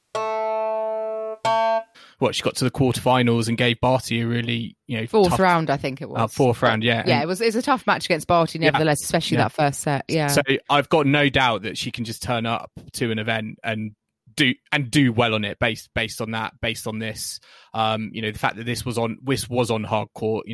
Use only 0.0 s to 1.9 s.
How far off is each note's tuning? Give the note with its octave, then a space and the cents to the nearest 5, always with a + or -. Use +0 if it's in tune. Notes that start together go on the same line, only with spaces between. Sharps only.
A3 -5
A3 +35